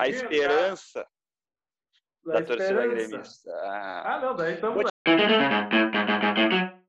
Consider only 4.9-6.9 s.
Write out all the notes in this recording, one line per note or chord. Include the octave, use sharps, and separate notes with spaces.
E3
G#3
A3
C#3
G#2
A2
G#2
G#2
G#2
A2
F#3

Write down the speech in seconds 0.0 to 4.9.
a esperança tá? da torcida gremista. Ah, não, daí estamos